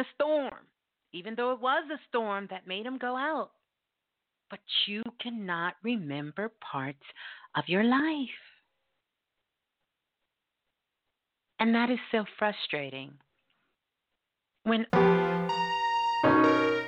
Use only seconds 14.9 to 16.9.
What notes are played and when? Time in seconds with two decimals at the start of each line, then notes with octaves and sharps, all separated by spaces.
14.93 F3 B3 G4
15.49 A#5
16.23 B2 C#4 D#4
16.44 A#4